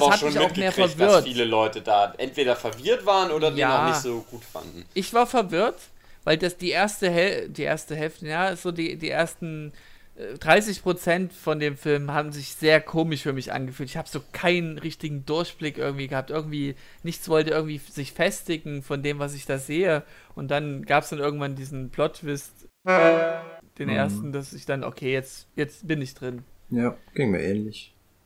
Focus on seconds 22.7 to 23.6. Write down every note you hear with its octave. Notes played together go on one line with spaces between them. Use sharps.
F#3
E3